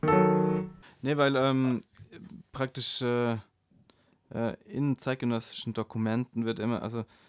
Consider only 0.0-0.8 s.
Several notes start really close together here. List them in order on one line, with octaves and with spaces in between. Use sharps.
D#3 A4 F#3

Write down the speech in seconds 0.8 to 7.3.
Nee, weil ähm, praktisch äh, äh, in zeitgenössischen Dokumenten wird immer, also